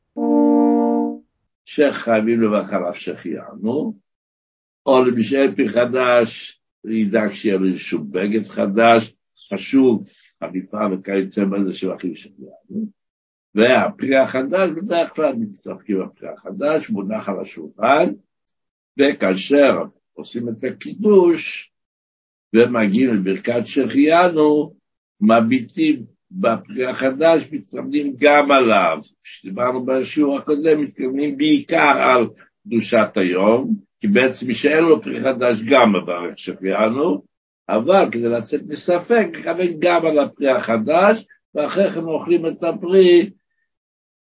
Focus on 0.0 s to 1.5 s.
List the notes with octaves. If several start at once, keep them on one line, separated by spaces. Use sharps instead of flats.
A#3 D4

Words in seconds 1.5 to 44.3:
שחייבים לברך עליו שהחיינו, או למי שאין פרי חדש, ידאג שיהיה לו איזשהו בגד חדש, חשוב, חליפה וכיוצא בזה של אחים שהחיינו. והפרי החדש, בדרך כלל מתצחקים בפרי החדש, מונח על השולחן, וכאשר עושים את הקידוש ומגיעים לברכת שהחיינו, מביטים בפרי החדש מתכוונים גם עליו. כשדיברנו בשיעור הקודם, מתכוונים בעיקר על קדושת היום, כי בעצם מי שאין לו פרי חדש גם מברך שהחיינו, אבל כדי לצאת מספק, מכוון גם על הפרי החדש, ואחרי כן אוכלים את הפרי,